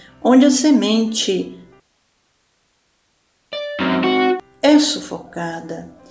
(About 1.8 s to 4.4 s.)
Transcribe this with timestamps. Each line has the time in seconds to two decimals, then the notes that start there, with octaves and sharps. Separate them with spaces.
3.53 D5
3.80 F#2 C4 D#4
4.04 F#4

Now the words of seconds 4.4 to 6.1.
é sufocada